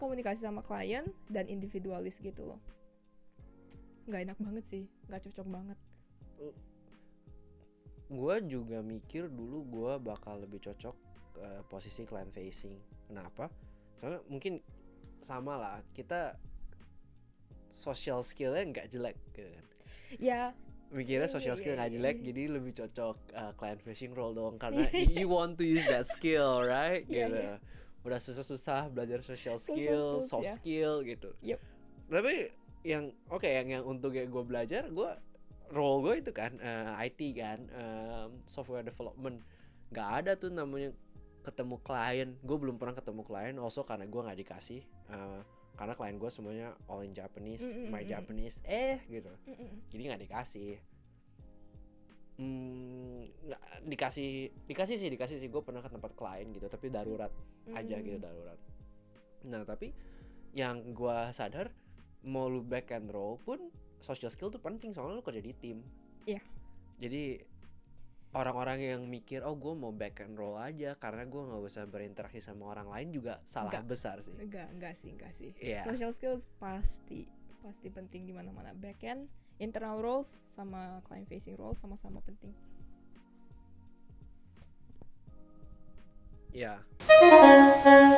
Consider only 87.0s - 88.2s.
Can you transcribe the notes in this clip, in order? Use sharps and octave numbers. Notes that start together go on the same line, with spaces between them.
D#5
F4
D#4
C#4
C#4